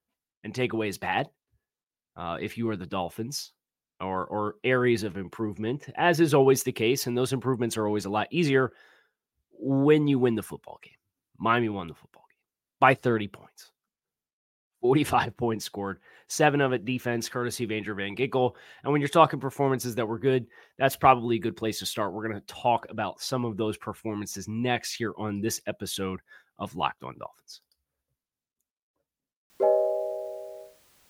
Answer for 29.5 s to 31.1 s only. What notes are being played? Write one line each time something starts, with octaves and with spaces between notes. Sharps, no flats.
G4 B4 C#5 D#5 G#5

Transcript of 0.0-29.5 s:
and take away as bad uh, if you were the Dolphins or or areas of improvement, as is always the case, and those improvements are always a lot easier when you win the football game. Miami won the football game by 30 points. 45 points scored, seven of it defense, courtesy of Andrew Van Ginkel. And when you're talking performances that were good, that's probably a good place to start. We're going to talk about some of those performances next here on this episode of Locked On Dolphins.